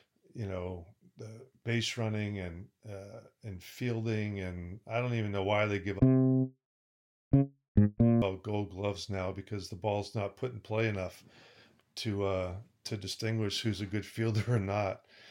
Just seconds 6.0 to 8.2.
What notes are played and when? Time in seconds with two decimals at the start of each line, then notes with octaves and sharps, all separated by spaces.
6.02 C3
7.33 C#3
7.77 G#2
8.00 A#2